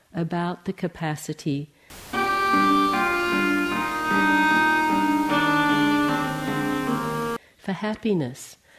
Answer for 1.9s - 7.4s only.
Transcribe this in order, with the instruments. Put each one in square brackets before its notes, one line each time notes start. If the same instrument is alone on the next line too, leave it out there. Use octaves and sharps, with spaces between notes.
[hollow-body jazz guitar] A#2 [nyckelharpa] G4
[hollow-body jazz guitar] G3 D4
[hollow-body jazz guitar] A#2 [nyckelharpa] F4
[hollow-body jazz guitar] G3 D4
[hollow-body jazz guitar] A#2 [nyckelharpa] D#4
[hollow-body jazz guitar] G3 D4
A#2
G3 D4
[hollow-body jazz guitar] D#2 [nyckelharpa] D4
[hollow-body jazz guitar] D3 G#3
[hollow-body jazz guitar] D#2 [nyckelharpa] C4
[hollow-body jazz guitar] D3 G#3
[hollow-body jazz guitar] D#2 [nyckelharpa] A#3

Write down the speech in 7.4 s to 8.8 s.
for happiness.